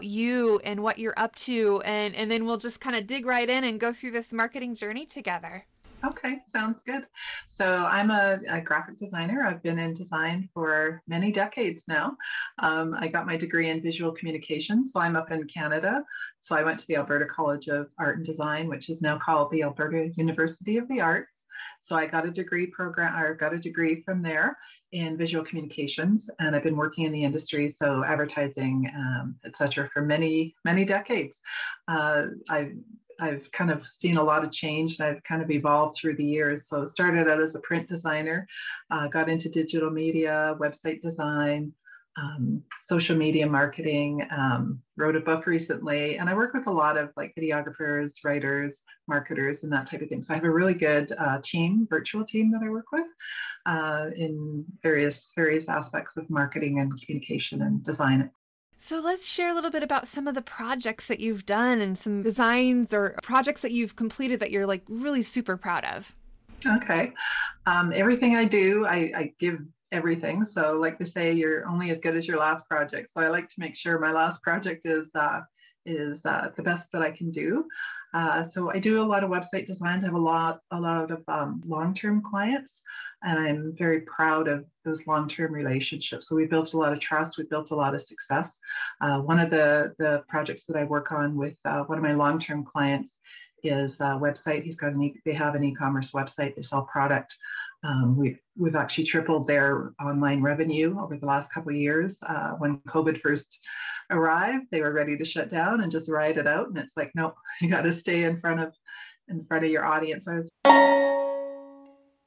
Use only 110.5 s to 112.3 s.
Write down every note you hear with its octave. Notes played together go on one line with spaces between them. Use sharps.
C#4 A#5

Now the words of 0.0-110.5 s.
you and what you're up to, and and then we'll just kind of dig right in and go through this marketing journey together. Okay, sounds good. So I'm a, a, graphic designer. I've been in design for many decades now. Um, I got my degree in visual communication, so I'm up in Canada. So I went to the Alberta College of Art and Design, which is now called the Alberta University of the Arts. So I got a degree program, or got a degree from there in visual communications, and I've been working in the industry, so advertising, um, etc., for many many decades. Uh, I've I've kind of seen a lot of change and I've kind of evolved through the years. So started out as a print designer, uh, got into digital media, website design, um, social media marketing, um, wrote a book recently, and I work with a lot of like videographers, writers, marketers, and that type of thing. So I have a really good uh, team, virtual team that I work with uh, in various various aspects of marketing and communication and design. So let's share a little bit about some of the projects that you've done and some designs or projects that you've completed that you're like really super proud of. Okay. Um, everything I do, I, I give everything. So, like to say, you're only as good as your last project. So, I like to make sure my last project is uh, is uh, the best that I can do. Uh, so I do a lot of website designs. I have a lot, a lot of um, long-term clients, and I'm very proud of those long-term relationships. So we built a lot of trust. We built a lot of success. Uh, one of the the projects that I work on with uh, one of my long-term clients is a website. He's got an e- they have an e-commerce website. They sell product. Um, we've we've actually tripled their online revenue over the last couple of years. Uh, when COVID first arrived, they were ready to shut down and just ride it out. And it's like, nope, you got to stay in front of in front of your audience. I was